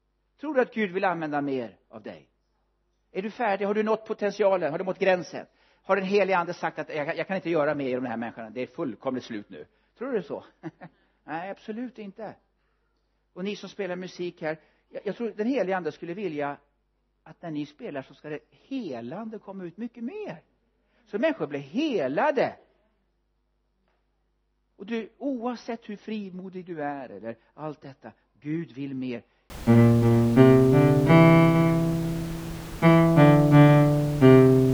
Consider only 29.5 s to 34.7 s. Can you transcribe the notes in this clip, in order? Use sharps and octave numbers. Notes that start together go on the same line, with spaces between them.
A#2
A#2
C3
D3
E3
E3
D3
D3
C3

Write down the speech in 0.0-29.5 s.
Tror du att Gud vill använda mer av dig? Är du färdig? Har du nått potentialen? Har du nått gränsen? Har den helige ande sagt att jag, jag kan inte göra mer i de här människorna? Det är fullkomligt slut nu. Tror du det så? Nej absolut inte. Och ni som spelar musik här jag, jag tror den helige ande skulle vilja att när ni spelar så ska det helande komma ut mycket mer. Så människor blir helade. Och du oavsett hur frimodig du är eller allt detta Gud vill mer.